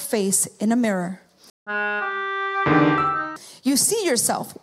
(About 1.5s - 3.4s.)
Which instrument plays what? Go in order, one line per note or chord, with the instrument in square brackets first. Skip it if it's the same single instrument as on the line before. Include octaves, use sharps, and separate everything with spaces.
[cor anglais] G#3
G4
[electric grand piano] E2 D3 D#3
E6
[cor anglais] D#4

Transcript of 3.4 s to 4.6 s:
You see yourself,